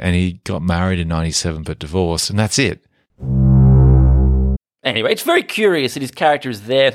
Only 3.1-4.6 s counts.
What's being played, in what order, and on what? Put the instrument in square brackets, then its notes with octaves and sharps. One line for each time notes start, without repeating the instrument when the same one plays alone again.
[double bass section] C2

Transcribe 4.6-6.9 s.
Anyway, it's very curious that his character is there.